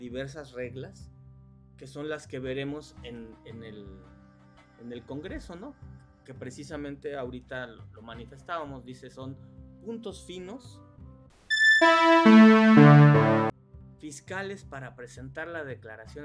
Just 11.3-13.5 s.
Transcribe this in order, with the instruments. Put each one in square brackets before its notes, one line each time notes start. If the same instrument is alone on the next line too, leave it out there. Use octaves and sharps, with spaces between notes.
[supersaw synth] A6
E4
A3
D3
A2